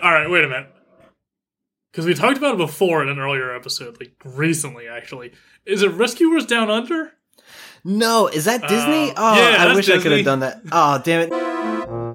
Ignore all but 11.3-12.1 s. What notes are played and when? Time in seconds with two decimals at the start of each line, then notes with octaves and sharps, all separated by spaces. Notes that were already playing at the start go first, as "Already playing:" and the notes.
11.31 B3 E4 F4 C5 E5
11.62 A3
11.85 G#1 A#2